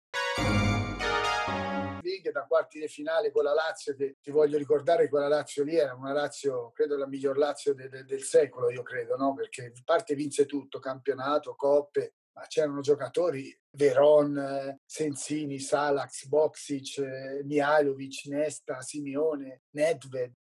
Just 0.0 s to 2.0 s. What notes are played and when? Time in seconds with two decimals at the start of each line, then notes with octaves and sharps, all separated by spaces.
0.14 B4 C#5 A#5
0.35 G1 G#2 F5 D6 C#7
0.99 G#4 A#4 D5 D#5 F#5
1.24 D#5 F5 G#5 A#5
1.47 G2 C#4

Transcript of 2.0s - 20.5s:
League, da quarti di finale con la Lazio, che ti voglio ricordare quella Lazio lì era una Lazio, credo la miglior Lazio de, de, del secolo, io credo, no? perché in parte vinse tutto, campionato, coppe, ma c'erano giocatori Veron, Sensini, Salax, Boxic, Mihailovic, Nesta, Simeone, Nedved,